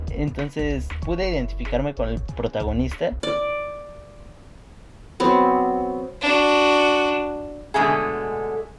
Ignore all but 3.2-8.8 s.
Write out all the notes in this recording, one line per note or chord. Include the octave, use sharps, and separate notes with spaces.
D5
F#3 B3 C4
D4 F#4
B2 D3 G#3 A3 G#4